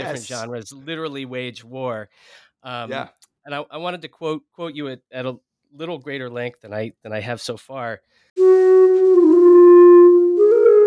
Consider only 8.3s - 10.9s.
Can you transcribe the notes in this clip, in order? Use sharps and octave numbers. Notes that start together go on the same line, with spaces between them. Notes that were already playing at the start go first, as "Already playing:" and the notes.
F#4
F#4
F4
D#4
F4
G#4
A#4
G#4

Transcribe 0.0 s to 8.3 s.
different genres literally wage war. Um, yeah. And I, I, wanted to quote quote you at, at, a little greater length than I than I have so far.